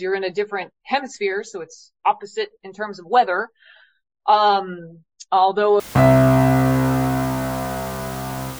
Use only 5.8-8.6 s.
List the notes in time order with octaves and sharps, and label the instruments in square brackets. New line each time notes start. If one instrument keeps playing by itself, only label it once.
[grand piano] C2 C3 E5